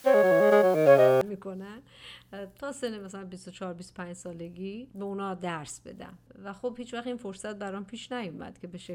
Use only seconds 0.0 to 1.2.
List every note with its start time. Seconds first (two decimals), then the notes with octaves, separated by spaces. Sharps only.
0.05 C4 C#5
0.14 G#3
0.23 F#3
0.31 E3
0.40 G#3
0.52 G#3
0.63 F#3
0.75 D#3
0.86 C#3 C#5
0.98 C3 D#5